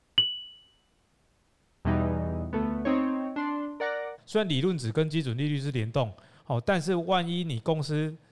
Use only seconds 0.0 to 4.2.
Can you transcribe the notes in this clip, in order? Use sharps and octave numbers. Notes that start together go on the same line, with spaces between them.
F#7
E2 B2 E3 G3 D#4
D2 A3 B3
C4 D#4 C#5
D4 C6
A#4 D5 F#5 D6 A#6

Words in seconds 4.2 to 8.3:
虽然理论只跟基准利率是联动，好，但是万一你公司